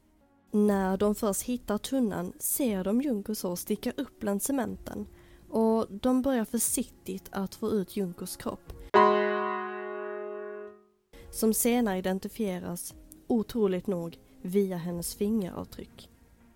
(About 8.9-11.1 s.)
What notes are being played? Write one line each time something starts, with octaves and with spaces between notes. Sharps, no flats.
G#3 F#4 B5 C6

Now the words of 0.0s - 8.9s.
När de först hittar tunnan ser de Junkos hår sticka upp bland cementen och de börjar försiktigt att få ut Junkos kropp